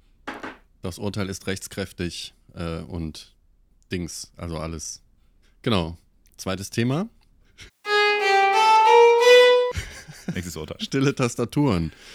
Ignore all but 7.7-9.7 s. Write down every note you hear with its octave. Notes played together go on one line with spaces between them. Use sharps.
G#4
G4
A4
A#4
B4